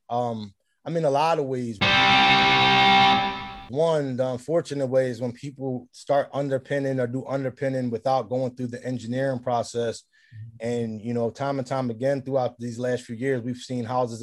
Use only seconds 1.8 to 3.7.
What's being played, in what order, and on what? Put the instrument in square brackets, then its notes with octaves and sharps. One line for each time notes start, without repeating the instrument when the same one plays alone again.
[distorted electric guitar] G3 C4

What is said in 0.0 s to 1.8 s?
Um, I mean, a lot of ways.